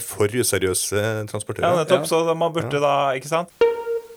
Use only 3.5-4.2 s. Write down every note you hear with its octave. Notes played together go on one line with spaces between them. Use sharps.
A#4